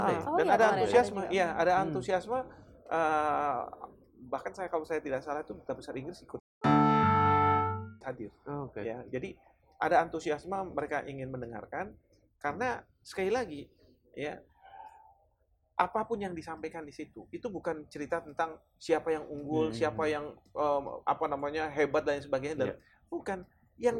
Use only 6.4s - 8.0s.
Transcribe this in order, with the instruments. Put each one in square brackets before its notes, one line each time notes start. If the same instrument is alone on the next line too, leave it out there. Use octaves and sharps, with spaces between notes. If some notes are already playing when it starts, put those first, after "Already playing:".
[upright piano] D2 [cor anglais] A4
[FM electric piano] G2 A3 F6